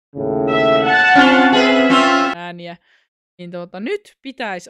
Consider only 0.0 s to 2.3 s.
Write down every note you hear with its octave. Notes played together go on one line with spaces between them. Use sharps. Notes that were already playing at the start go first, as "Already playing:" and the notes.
D#2 A2 C#3
E5
F#5 A5
C4 C#4 F4
G#4 B4 E5
C4 C#4 F4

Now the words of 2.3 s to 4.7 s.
ääniä, niin tuota, nyt pitäisi